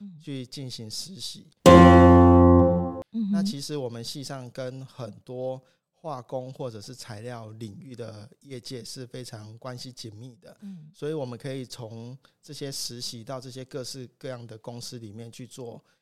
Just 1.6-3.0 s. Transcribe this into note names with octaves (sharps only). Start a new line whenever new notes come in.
F2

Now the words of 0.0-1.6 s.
去进行实习。